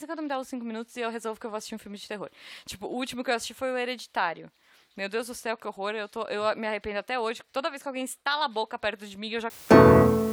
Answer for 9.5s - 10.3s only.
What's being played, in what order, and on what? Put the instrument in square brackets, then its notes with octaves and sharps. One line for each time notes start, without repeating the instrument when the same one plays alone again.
[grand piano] F#1 E2 B2 [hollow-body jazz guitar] A3